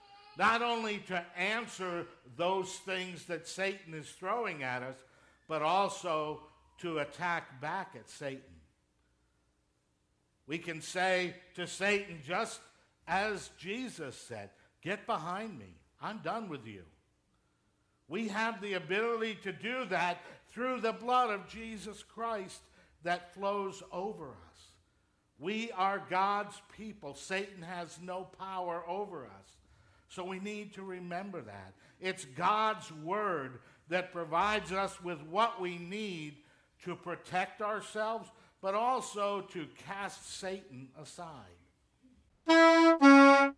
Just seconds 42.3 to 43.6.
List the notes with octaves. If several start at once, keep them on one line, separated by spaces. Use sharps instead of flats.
E4
C#4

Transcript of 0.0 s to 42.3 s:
not only to answer those things that Satan is throwing at us, but also to attack back at Satan. We can say to Satan, just as Jesus said, Get behind me. I'm done with you. We have the ability to do that through the blood of Jesus Christ that flows over us. We are God's people. Satan has no power over us. So we need to remember that. It's God's word that provides us with what we need to protect ourselves, but also to cast Satan aside.